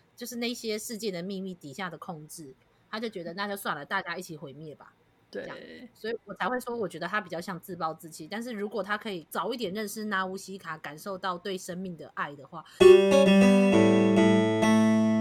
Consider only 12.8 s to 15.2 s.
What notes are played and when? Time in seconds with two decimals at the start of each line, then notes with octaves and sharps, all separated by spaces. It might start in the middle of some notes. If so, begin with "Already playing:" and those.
12.81 G3 F#4
13.11 C#4
13.26 G3
13.41 B3
13.72 A2
14.17 A2
14.62 A3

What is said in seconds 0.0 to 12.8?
就是那些世界的秘密底下的控制，他就觉得那就算了，大家一起毁灭吧。对，所以我才会说，我觉得他比较像自暴自弃。但是如果他可以早一点认识纳乌西卡，感受到对生命的爱的话，